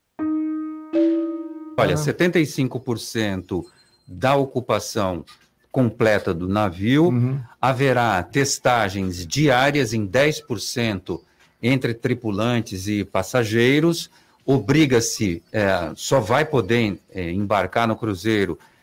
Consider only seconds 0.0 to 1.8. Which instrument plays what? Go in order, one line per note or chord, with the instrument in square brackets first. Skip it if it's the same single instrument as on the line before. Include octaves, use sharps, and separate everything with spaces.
[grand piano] D#4
[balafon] E4 D5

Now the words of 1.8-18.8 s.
olha, 75% da ocupação completa do navio. Uhum. Haverá testagens diárias em 10% entre tripulantes e passageiros. Obriga-se, é, só vai poder é, embarcar no cruzeiro